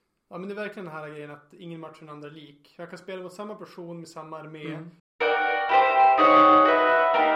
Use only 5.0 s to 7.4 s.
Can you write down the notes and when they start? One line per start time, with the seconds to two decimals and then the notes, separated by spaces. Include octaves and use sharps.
5.20 F#4 A#4 D5 G5
5.69 E4 G4 C5
6.18 D#4 G#4 C#5 F#5
6.65 F#4 B4 E5
7.14 A#3 D#4 G4 A#4